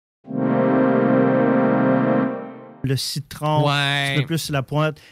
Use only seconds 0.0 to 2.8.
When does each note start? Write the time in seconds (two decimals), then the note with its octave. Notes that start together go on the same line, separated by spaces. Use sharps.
0.26 C3 D#3 G3 A3 A#3 C4